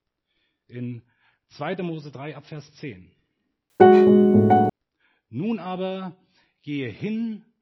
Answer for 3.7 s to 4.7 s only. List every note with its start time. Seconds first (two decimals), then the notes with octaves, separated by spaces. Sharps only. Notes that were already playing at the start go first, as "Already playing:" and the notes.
3.80 G#3 F#4 F#5
4.07 G#3
4.34 A2
4.50 F#5